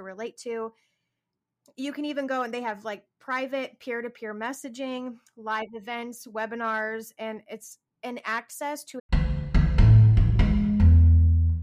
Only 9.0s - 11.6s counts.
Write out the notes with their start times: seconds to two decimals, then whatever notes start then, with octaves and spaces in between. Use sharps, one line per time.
9.12 D2
9.54 D2
9.78 A2
10.17 G2
10.39 G#3
10.80 E2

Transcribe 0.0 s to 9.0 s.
relate to you can even go and they have like private peer-to-peer messaging live events webinars and it's an access to